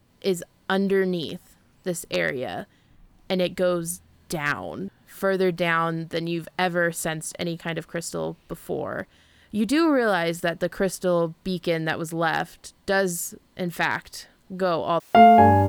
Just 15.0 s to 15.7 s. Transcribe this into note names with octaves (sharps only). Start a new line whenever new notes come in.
A3 F5
G2 G#5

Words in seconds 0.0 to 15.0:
is underneath this area and it goes down, further down than you've ever sensed any kind of crystal before. You do realize that the crystal beacon that was left does, in fact, go all